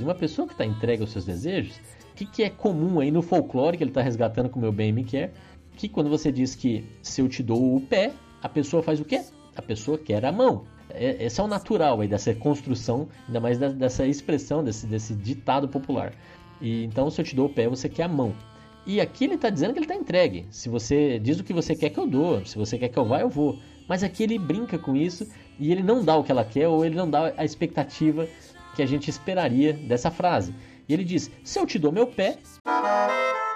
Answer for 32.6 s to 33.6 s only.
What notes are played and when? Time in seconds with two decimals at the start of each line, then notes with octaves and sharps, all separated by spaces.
32.66 B3 D4 E4 A#4
32.83 G#3 B3 G#4
33.08 C5 E5 A#5
33.34 A4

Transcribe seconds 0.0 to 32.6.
E uma pessoa que está entregue aos seus desejos, o que, que é comum aí no folclore que ele está resgatando com o meu bem me quer? Que quando você diz que se eu te dou o pé, a pessoa faz o quê? A pessoa quer a mão. É, esse é o natural aí dessa construção, ainda mais dessa expressão, desse, desse ditado popular. E então, se eu te dou o pé, você quer a mão. E aqui ele está dizendo que ele está entregue. Se você diz o que você quer que eu dou, se você quer que eu vá, eu vou. Mas aqui ele brinca com isso e ele não dá o que ela quer ou ele não dá a expectativa que a gente esperaria dessa frase. E ele diz: Se eu te dou meu pé,